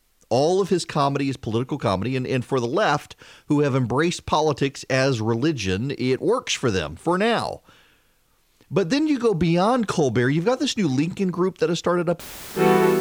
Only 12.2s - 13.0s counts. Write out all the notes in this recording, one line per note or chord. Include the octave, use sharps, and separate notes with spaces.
E3 G3 B3 F#4 A4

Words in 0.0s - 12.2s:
All of his comedy is political comedy, and, and for the left, who have embraced politics as religion, it works for them for now. But then you go beyond Colbert. You've got this new Lincoln group that has started up.